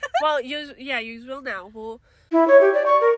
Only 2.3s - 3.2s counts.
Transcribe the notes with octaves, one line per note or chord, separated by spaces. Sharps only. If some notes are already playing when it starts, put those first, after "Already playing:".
E4
C#5
G4
D5
C#6
A#4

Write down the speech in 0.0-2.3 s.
well, yous yeah, yous will now. We'll